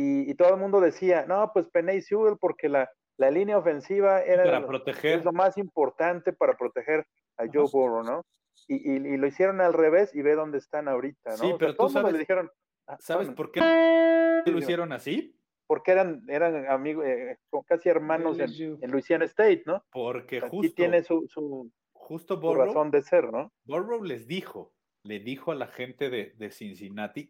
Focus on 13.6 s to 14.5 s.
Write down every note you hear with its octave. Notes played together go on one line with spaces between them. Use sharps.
E4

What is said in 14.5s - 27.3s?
sí, lo hicieron así? Porque eran, eran amigos, eh, casi hermanos en, en Louisiana State, ¿no? Porque Aquí justo, tiene su, su, justo su Burrow, razón de ser, ¿no? Burrow les dijo, le dijo a la gente de, de Cincinnati